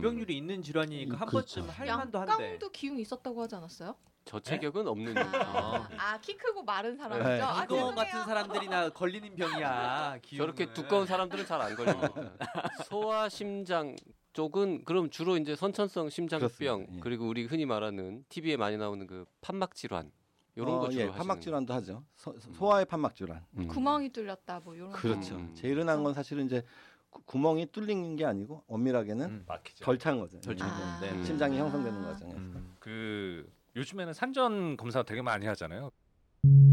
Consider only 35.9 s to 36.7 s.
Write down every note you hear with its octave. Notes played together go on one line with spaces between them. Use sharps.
C#3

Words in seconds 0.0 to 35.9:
유병률이 있는 질환이니까 한 그렇죠. 번쯤 할 만도 한데. 양깡도 기흉이 있었다고 하지 않았어요? 저 체격은 없는 아. 아 키 크고 마른 사람이죠. 네. 아, 이거. 같은 사람들이나 걸리는 병이야. 기흉은. 저렇게 두꺼운 사람들은 잘 안 걸립니다. 소아 심장 쪽은 그럼 주로 이제 선천성 심장병 그렇습니다. 예. 그리고 우리 흔히 말하는 TV에 많이 나오는 그 판막 질환 이런 어, 거 주로 예, 판막 질환도 하죠. 소, 소아의 판막 질환. 음. 구멍이 뚫렸다 뭐 이런. 그렇죠. 음. 제일 흔한 건 사실은 이제 구- 구멍이 뚫린 게 아니고 엄밀하게는 음. 막히죠. 절찬 거죠. 절찬. 아. 네. 심장이 형성되는 과정에서. 음. 그 요즘에는 산전 검사 되게 많이 하잖아요.